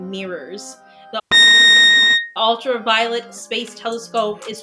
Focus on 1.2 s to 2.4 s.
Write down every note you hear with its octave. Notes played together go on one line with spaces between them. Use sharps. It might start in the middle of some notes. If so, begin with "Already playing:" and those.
A#6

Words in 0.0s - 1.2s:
mirrors. The